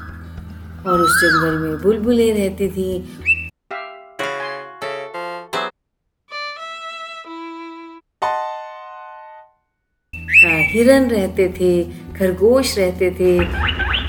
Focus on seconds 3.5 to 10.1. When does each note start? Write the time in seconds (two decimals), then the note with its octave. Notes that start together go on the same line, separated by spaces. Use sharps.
3.71 G4 E5 F5
4.19 C#3 E4 F#4 F5
4.40 G#5 C6
4.82 C#3 A4 E5
5.14 F3
5.53 F#3 B3 E4 G4 G#4 C5
6.30 D5
6.59 E5
7.27 E4
8.22 D#5 F#5 A5 C6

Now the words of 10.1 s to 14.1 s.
हिरन रहते थे, खरगोश रहते थे,